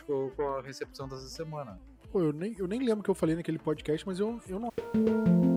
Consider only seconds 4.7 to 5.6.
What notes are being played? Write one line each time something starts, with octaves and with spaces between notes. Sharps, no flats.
A#4
A3
A#4
F3
C4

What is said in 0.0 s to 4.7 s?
com a recepção dessa semana. Pô, eu nem, eu nem lembro que eu falei naquele podcast, mas eu, eu não